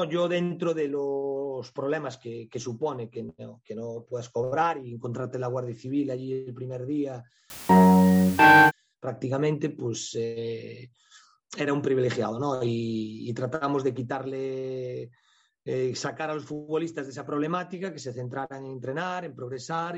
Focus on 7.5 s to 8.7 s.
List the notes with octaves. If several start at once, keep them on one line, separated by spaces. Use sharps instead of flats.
F#2 A#5
D3 D#3 G5 A5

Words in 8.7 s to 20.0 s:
prácticamente, pues eh, era un privilegiado, ¿no? Y, y tratamos de quitarle, eh, sacar a los futbolistas de esa problemática, que se centraran en entrenar, en progresar